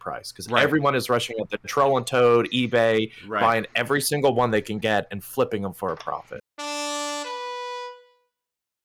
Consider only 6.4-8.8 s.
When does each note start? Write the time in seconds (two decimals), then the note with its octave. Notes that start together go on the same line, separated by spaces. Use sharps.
6.59 D4
7.24 B4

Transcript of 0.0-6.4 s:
price because Right. everyone is rushing at the Troll and Toad, eBay, Right. buying every single one they can get and flipping them for a profit.